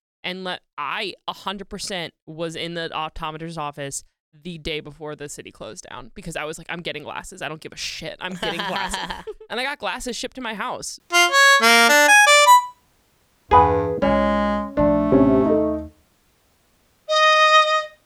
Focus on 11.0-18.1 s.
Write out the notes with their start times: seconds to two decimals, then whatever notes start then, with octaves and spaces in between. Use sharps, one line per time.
11.13 F4
11.31 C#5
11.62 A#3
11.89 D4
12.08 G#5
12.27 D5
12.47 B5
13.51 E2 G2 G#4 B4 F#5
14.02 B1 G#3 C#4 F4
14.77 B1 F3 A3 D4
15.12 A1 C3 C#4
15.45 D#2 D#4 A4
17.08 D#5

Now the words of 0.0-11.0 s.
and let I hundred percent was in the optometrist's office the day before the city closed down because I was like, I'm getting glasses. I don't give a shit. I'm getting glasses, and I got glasses shipped to my house.